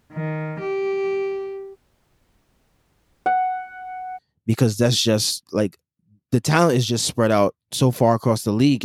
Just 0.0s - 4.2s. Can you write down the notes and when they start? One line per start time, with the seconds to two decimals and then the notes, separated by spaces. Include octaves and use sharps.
0.12 D#3
0.62 G4
3.26 F#5